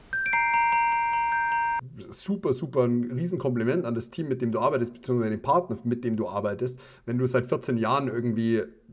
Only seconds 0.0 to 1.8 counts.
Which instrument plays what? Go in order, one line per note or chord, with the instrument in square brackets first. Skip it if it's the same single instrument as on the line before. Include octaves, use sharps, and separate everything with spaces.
[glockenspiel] G6
D7
A#5 C7
A#5
A#5
A#5
A#5
G6
A#5